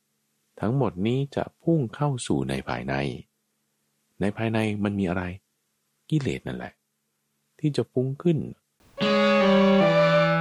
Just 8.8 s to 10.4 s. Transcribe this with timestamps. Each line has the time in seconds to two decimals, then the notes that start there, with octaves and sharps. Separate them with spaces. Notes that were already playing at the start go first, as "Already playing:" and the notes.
9.01 G#3 C#5
9.41 G3
9.80 E3 D5